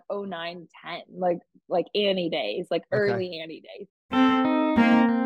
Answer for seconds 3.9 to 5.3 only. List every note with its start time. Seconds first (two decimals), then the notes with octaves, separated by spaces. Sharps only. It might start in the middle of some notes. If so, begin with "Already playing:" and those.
4.13 C4 A4
4.45 D#4
4.77 A#3 C4
5.09 C4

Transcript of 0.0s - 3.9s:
09, 10, like like Annie days, like okay. early Annie days.